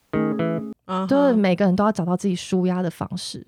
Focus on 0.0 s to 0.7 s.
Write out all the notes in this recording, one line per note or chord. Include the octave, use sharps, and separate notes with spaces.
D#3 A3 C#4 G#4
E3